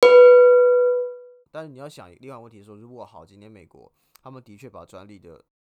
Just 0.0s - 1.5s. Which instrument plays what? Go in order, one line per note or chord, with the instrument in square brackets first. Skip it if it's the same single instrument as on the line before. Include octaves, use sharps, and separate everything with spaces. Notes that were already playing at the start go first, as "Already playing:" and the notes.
[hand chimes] B4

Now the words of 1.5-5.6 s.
但是你要想，另外一个问题是说，如果好，今天美国他们的确把专利的